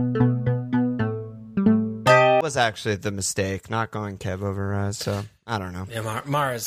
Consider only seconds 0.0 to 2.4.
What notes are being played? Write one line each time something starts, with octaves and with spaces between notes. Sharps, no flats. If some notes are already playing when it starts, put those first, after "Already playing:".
Already playing: B2 B3
A3
B2 B3
B2 B3
B2 B3
A2 A3
G3
A2 A3
C3 C4 G4 D#5 A5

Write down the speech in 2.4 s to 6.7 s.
was actually the mistake, not going Kev over Raz. So I don't know. Yeah, Mar- Mara's